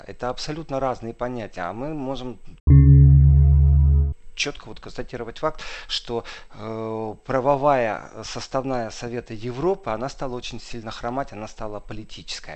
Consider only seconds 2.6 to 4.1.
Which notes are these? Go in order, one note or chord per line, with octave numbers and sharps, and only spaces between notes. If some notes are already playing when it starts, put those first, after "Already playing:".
D2 C#3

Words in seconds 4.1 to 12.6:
четко вот констатировать факт, что э, правовая составная Совета Европы, она стала очень сильно хромать, она стала политическая.